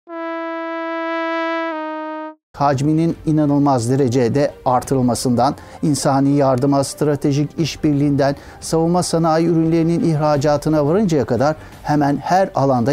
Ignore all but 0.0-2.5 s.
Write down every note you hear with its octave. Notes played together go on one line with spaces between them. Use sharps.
E4
D#4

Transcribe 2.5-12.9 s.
hacminin inanılmaz derecede artırılmasından, insani yardıma, stratejik işbirliğinden, savunma sanayi ürünlerinin ihracatına varıncaya kadar hemen her alanda